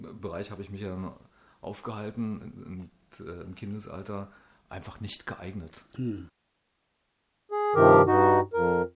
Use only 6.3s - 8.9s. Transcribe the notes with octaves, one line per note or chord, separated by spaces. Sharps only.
G#4
G2 C3 D#3 F3 G4 A#4
G2 D#4 F#4
F2 A#4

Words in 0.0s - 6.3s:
Bereich habe ich mich ja dann aufgehalten, in, in, äh, im Kindesalter, einfach nicht geeignet.